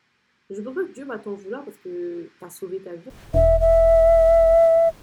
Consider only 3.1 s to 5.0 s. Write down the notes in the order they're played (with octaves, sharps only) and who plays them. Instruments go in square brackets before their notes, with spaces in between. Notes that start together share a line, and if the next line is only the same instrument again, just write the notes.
[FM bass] E1 [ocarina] E5
[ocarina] E5